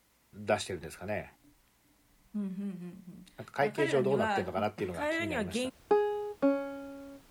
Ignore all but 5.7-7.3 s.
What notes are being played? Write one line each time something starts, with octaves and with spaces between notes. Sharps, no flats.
G#4
C#4